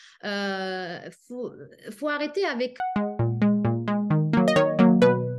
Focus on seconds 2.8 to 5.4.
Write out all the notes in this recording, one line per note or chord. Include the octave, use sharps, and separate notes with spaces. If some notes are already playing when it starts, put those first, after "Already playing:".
Already playing: F#5
G#3
A#2
G#3
A#2
G#3
D#3
F#3 A#3
D#5
D#3 C#5
F#3 A#3
B2 B4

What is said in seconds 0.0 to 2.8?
Il euh, faut, arrêter avec...